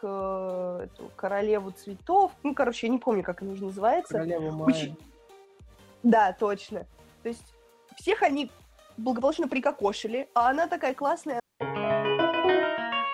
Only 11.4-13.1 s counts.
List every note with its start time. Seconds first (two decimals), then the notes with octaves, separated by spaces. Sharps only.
11.61 C#3 A#4
11.76 G#3
11.83 E5
11.90 C#3
12.04 G#4 B4
12.19 E4 B4
12.33 E4 B4
12.44 D#4 F#4
12.54 E4
12.63 A#4
12.78 A#3
12.92 C#5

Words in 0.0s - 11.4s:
э, эту королеву цветов? Ну, короче, я не помню, как она уже называется. Королева Майя. Очень- Да, точно. То есть всех они благополучно прикокошили, а она такая классная,